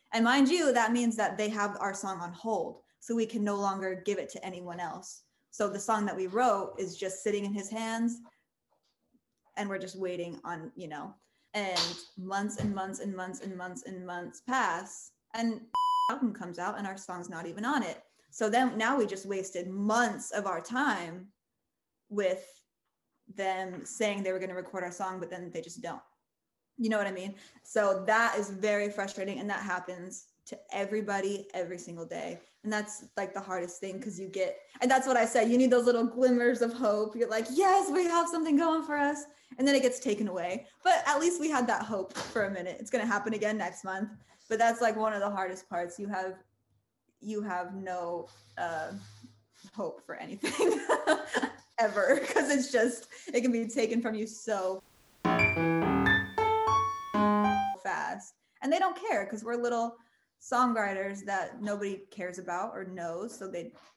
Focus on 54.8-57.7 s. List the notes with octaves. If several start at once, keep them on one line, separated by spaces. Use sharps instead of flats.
A#1
D7
E3
D#1
A6
A4
C#6
G#3
G5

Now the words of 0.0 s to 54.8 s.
And mind you, that means that they have our song on hold. So we can no longer give it to anyone else. So the song that we wrote is just sitting in his hands and we're just waiting on, you know, and months and months and months and months and months pass and album comes out and our song's not even on it. So then now we just wasted months of our time with them saying they were going to record our song, but then they just don't. You know what I mean? So that is very frustrating. And that happens to everybody every single day. And that's like the hardest thing because you get, and that's what I said, you need those little glimmers of hope. You're like, yes, we have something going for us. And then it gets taken away. But at least we had that hope for a minute. It's going to happen again next month. But that's like one of the hardest parts. You have, you have no uh, hope for anything. ever because it's just it can be taken from you so